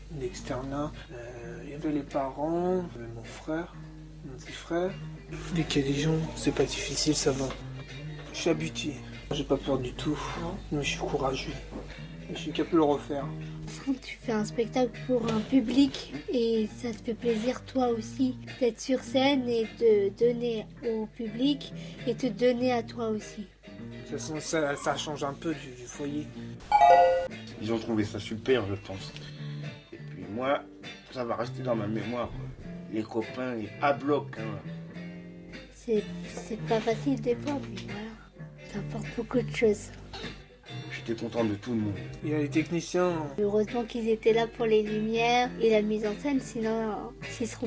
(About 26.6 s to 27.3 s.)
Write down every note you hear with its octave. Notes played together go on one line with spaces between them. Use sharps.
G#5
F5
C5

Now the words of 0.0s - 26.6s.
Euh, il y avait les parents, il y avait mon frère, mon petit frère. Dès qu'il y a des gens, c'est pas difficile, ça va. Je suis habitué. J'ai pas peur du tout. Mais je suis courageux. Je suis capable de le refaire. Quand tu fais un spectacle pour un public et ça te fait plaisir toi aussi d'être sur scène et de donner au public et te donner à toi aussi. De toute façon, ça, ça change un peu du, du foyer.